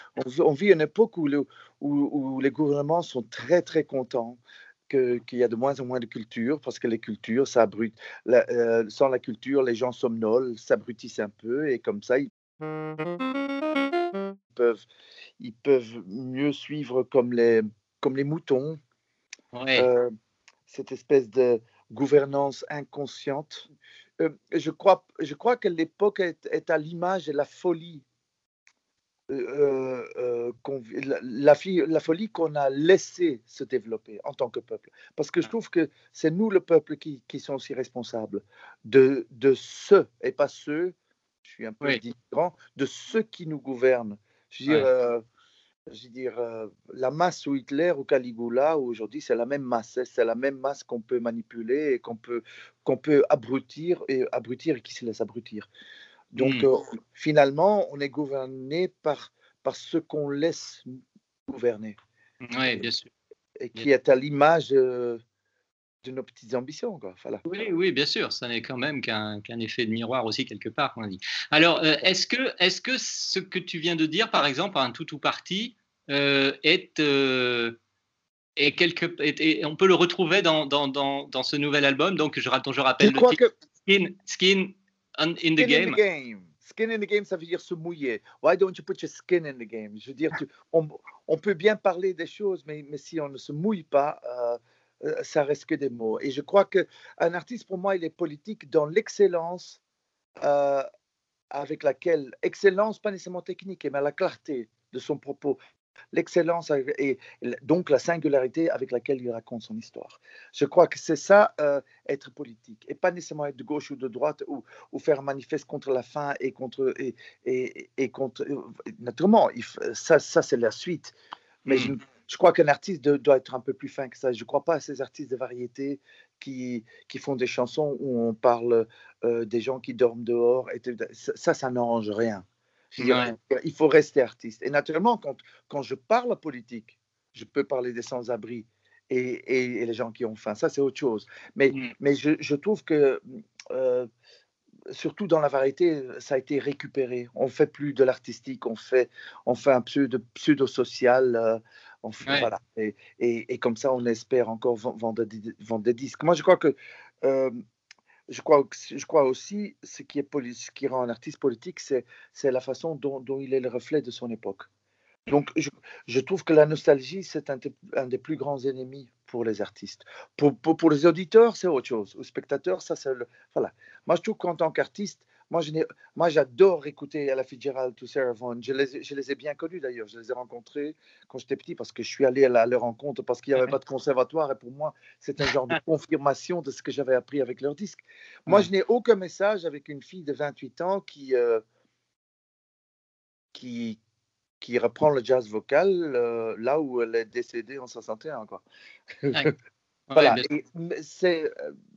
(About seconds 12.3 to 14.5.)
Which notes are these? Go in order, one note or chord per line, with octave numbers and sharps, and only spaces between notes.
D#3
D#3
F3
C4
C#4
C#4
D#4
C#4
F4
G3